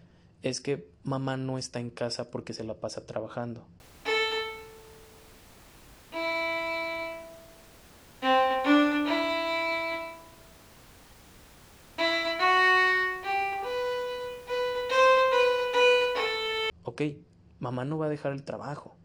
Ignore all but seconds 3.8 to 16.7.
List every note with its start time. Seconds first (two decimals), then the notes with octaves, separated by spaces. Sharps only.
4.05 A4
6.13 E4
8.22 C4
8.64 D4
9.06 E4
11.98 E4
12.39 F#4
13.23 G4
13.64 B4
14.48 B4
14.90 C5
15.32 B4
15.73 B4
16.15 A4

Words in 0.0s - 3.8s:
es que mamá no está en casa porque se la pasa trabajando.